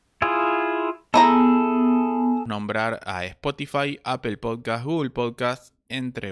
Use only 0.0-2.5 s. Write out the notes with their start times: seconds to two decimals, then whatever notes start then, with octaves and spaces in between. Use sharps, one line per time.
0.22 E4 F4 G#4
1.14 A3 B3 E4 G#4 A4 A#5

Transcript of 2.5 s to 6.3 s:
nombrar a Spotify, Apple Podcasts, Google Podcasts, entre